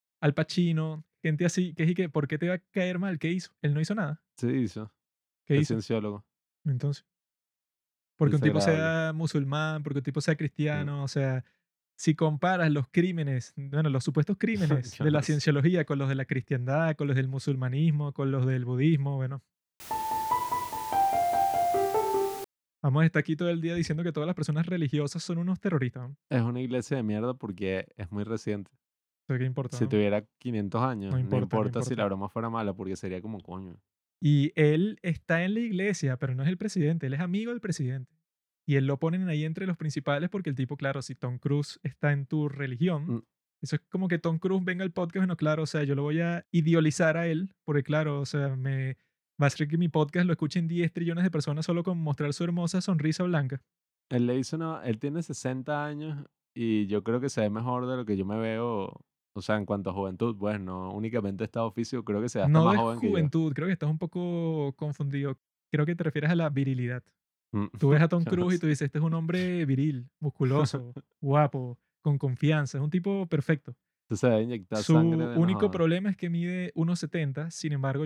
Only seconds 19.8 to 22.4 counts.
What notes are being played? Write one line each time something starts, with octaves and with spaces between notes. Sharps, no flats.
A5
A5
B5
B5
A5
G5
F5
G5
F5
G4
A4
G4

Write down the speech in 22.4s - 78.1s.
vamos a estar aquí todo el día diciendo que todas las personas religiosas son unos terroristas. ¿no? Es una iglesia de mierda porque es muy reciente. Qué importa. Si ¿no? tuviera 500 años, No no importa, importa, si la broma fuera mala porque sería como coño. Y él está en la iglesia, pero no es el presidente, él es amigo del presidente. Y él lo ponen ahí entre los principales porque el tipo, claro, si Tom Cruise está en tu religión, Mm. Eso es como que Tom Cruise venga al podcast, bueno, claro, o sea, yo lo voy a idealizar a él, porque claro, o sea, me va a hacer que mi podcast lo escuchen 10 trillones de personas solo con mostrar su hermosa sonrisa blanca. Él le hizo una, él tiene 60 años y yo creo que se ve mejor de lo que yo me veo, o sea, en cuanto a juventud, pues no únicamente estado físico, creo que se ve hasta No más de joven que yo. juventud, creo que estás un poco confundido. Creo que te refieres a la virilidad. Mm. Tú ves a Tom Cruise y tú dices, este es un hombre viril, musculoso, guapo, con confianza, es un tipo perfecto. Se debe inyectar Su sangre de no único problema es que mide 1,70, sin embargo